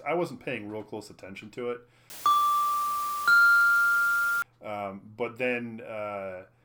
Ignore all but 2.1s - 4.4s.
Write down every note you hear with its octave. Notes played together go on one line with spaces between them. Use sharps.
D6
F6